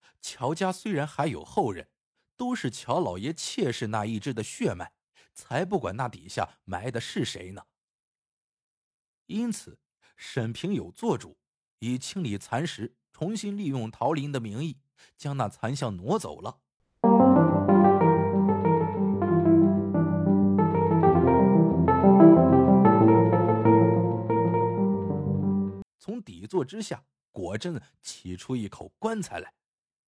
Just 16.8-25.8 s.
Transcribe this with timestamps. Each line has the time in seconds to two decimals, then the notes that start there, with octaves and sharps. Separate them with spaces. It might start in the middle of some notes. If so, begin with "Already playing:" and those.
17.04 G3 A#3
17.20 G2 C4
17.36 E3 D4
17.52 G2
17.68 G3 F4
17.84 G2 G4
18.01 E3 A#4
18.17 G2
18.33 G3
18.49 G2 A4
18.65 E3 A#4
18.81 G2 A4
18.97 G3
19.14 G2
19.22 F4
19.30 E3
19.45 G2 E4
19.61 G3
19.79 G2
19.94 E3 D4
20.10 G2
20.26 G3
20.42 G2
20.58 E3 A4
20.75 G2 A#4
20.91 E3 A4
21.03 G4
21.07 F2
21.15 F4
21.23 C3 A#4
21.39 G3
21.55 E3
21.71 F2
21.88 C3 A4
22.04 G3
22.20 E3 E4
22.36 F2 C4
22.52 C3 G4
22.68 G3
22.84 A2 A4
23.00 A2
23.08 A#4
23.17 F3
23.32 F3 A4
23.49 A2 A4
23.65 A2 A#4
23.81 F3
23.97 F3
24.13 A2
24.30 A2 A#4
24.45 F3
24.54 A#4
24.62 F3
24.77 G3
24.94 G2
25.10 D3
25.27 G2
25.43 G3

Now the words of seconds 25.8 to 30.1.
从底座之下果真起出一口棺材来。